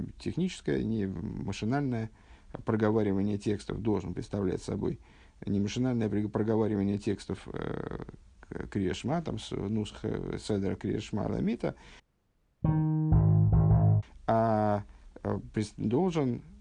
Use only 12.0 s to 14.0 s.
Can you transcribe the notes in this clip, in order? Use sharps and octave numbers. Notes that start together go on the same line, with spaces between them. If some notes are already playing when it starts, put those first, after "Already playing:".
D#3
G#1
G#1
G#1